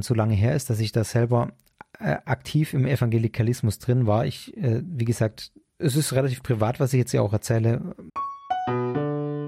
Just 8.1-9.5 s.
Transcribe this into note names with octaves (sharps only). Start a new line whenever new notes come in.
C#6
F#5
B2
D3